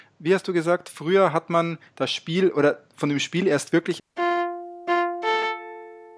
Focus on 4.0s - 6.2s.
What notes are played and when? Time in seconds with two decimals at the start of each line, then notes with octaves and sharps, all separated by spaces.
4.18 F4
4.88 F4
5.24 A4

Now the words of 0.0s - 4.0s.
Wie hast du gesagt, früher hat man das Spiel oder von dem Spiel erst wirklich